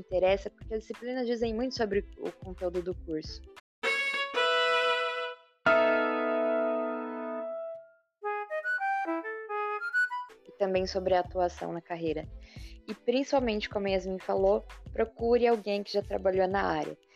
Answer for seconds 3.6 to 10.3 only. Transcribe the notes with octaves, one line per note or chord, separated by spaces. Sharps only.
C#5
B4 E5
B3 D#4 A4 E5 F6
G#4
D#5
F#6
G5
E4
A4
G#4
F6
F#6
B5